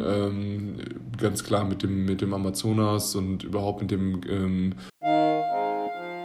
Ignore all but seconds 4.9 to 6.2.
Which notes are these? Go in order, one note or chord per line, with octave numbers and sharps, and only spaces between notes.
D#3 F5
G#3 C4 D#4
F3